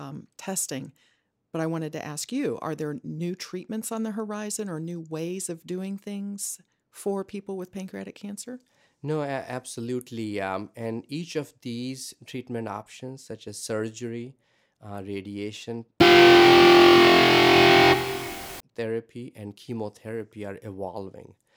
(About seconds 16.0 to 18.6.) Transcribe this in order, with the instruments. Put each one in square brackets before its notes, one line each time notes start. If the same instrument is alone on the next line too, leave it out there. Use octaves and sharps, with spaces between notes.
[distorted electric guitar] F4 G4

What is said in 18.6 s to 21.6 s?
therapy, and chemotherapy, are evolving.